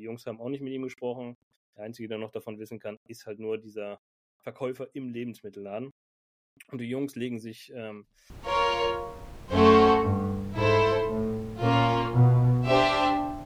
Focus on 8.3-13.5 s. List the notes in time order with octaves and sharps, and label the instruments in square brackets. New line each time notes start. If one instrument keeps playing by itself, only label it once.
[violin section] F4 A#4 C#5
[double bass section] F#2 [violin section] A3 C#4 F#4 A4 C5
[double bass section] G2
[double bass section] G#2 [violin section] E4 A4 C5
[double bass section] A2
[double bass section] A#2 [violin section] A#3 C#4 F4
[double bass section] B2
[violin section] D4 G4 C5 E5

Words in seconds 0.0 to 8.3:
Jungs haben auch nicht mit ihm gesprochen. Der Einzige, der noch davon wissen kann, ist halt nur dieser Verkäufer im Lebensmittelladen. Und die Jungs legen sich ähm,